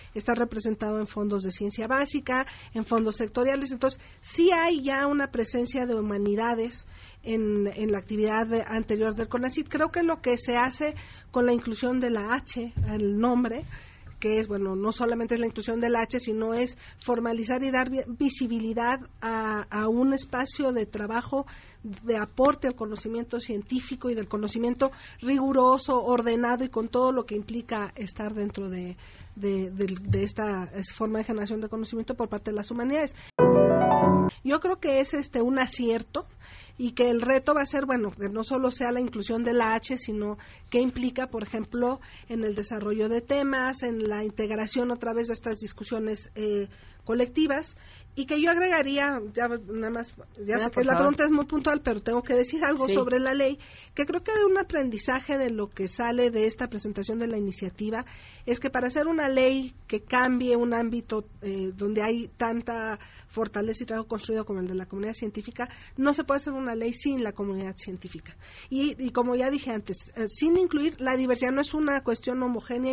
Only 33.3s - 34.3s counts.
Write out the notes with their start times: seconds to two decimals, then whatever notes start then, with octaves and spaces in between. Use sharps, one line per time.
33.39 E2 C#3 F#3 B4
33.55 D5
33.70 E5
33.81 F#5
33.91 A5
34.02 F#2 D3 F#3 B5